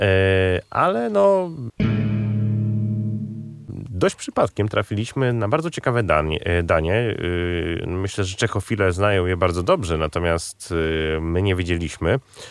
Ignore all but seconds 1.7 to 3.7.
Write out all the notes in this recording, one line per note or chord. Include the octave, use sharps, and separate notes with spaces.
A2 D3 G#3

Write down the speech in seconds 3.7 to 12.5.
dość przypadkiem trafiliśmy na bardzo ciekawe danie. e, danie. E, Myślę, że Czechofile znają je bardzo dobrze, natomiast e, my nie wiedzieliśmy